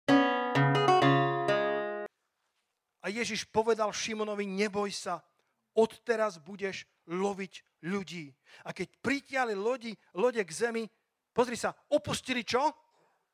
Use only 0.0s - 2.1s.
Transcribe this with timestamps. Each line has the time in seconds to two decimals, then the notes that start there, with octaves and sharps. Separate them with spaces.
0.08 B3 C#4
0.55 C#3
0.75 G#4
0.88 F#4
1.02 C#3 F4
1.48 G#3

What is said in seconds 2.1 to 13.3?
A Ježiš povedal Šimonovi, neboj sa, odteraz budeš loviť ľudí. A keď pritiali lodi, lode k zemi, pozri sa, opustili čo?